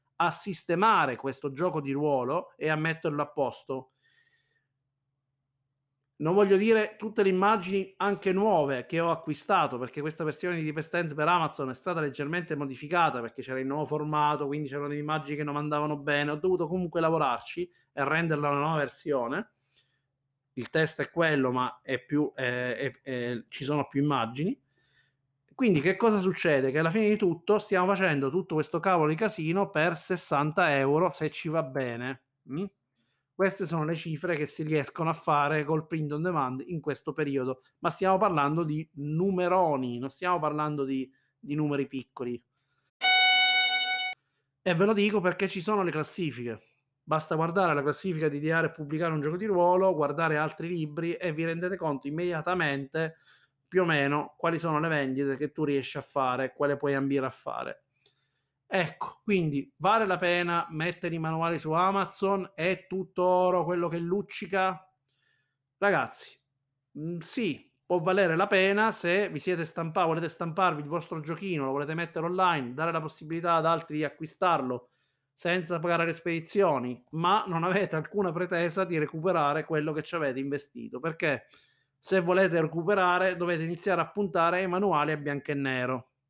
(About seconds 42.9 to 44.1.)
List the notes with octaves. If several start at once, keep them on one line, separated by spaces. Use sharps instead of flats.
F#5